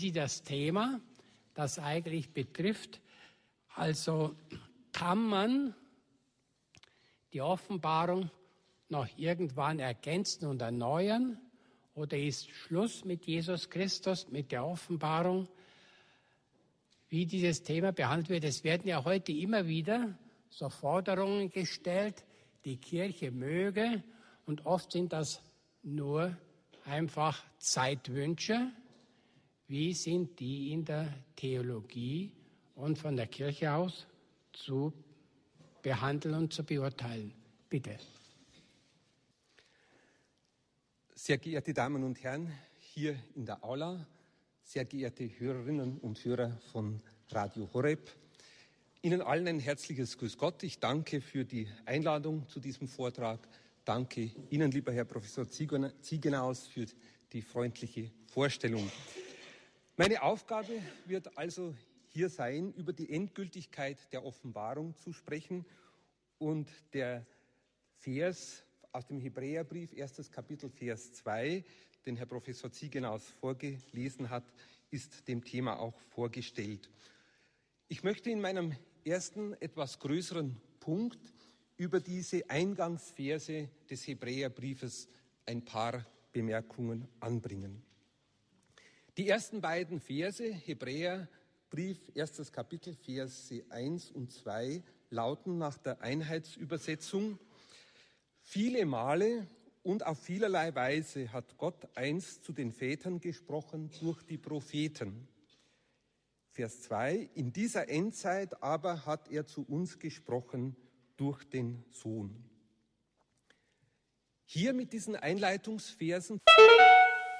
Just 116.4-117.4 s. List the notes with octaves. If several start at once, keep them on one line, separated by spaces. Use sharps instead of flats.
E5
A4
A#4
F#5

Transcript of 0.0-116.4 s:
Sie das Thema das eigentlich betrifft. Also kann man die Offenbarung noch irgendwann ergänzen und erneuern oder ist Schluss mit Jesus Christus, mit der Offenbarung? Wie dieses Thema behandelt wird, es werden ja heute immer wieder so Forderungen gestellt, die Kirche möge und oft sind das nur einfach Zeitwünsche, wie sind die in der Theologie und von der Kirche aus zu behandeln und zu beurteilen? Bitte. Sehr geehrte Damen und Herren, hier in der Aula, sehr geehrte Hörerinnen und Hörer von Radio Horeb, Ihnen allen ein herzliches Grüß Gott. Ich danke für die Einladung zu diesem Vortrag. Danke Ihnen, lieber Herr Professor Ziegenaus, für die freundliche Vorstellung. Meine Aufgabe wird also hier sein, über die Endgültigkeit der Offenbarung zu sprechen. Und der Vers aus dem Hebräerbrief, erstes Kapitel, Vers 2, den Herr Professor Ziegenaus vorgelesen hat, ist dem Thema auch vorgestellt. Ich möchte in meinem ersten etwas größeren Punkt über diese Eingangsverse des Hebräerbriefes ein paar Bemerkungen anbringen. Die ersten beiden Verse, Hebräerbrief, erstes Kapitel, Verse 1 und 2, lauten nach der Einheitsübersetzung, viele Male und auf vielerlei Weise hat Gott einst zu den Vätern gesprochen durch die Propheten. Vers 2, in dieser Endzeit aber hat er zu uns gesprochen durch den Sohn. Hier mit diesen Einleitungsversen